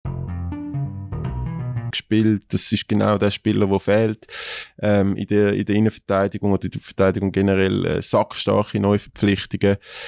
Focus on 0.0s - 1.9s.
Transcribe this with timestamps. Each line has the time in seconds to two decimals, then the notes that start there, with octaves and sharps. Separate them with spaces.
0.05 F1
0.28 F2
0.52 D4
0.74 C#3
0.85 G2
1.12 D#1
1.28 B1
1.46 E3
1.59 B2
1.76 A#2